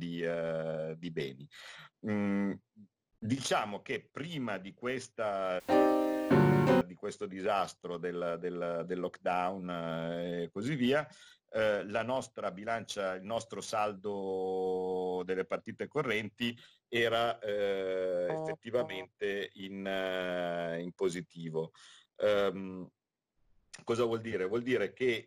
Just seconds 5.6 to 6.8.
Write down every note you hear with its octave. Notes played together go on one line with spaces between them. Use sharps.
C4 D#4 G4 D5
G2 A#2 D3 F#3
F#3 B3 C4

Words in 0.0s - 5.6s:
di, uh, di, beni. Mm, diciamo che prima di, questa,